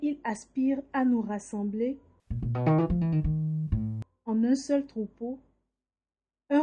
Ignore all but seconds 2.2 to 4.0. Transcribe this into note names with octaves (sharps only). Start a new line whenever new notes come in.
A#2
A#2
B2
D#3
E3
F3
E3
D#3
D#3
A2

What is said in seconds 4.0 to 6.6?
en un seul troupeau, un